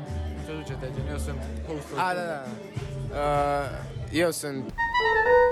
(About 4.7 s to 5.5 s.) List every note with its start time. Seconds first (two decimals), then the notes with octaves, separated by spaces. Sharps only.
4.78 A#5
4.94 B5
5.00 A4 A#5
5.13 A#4 A5
5.25 B4 A#5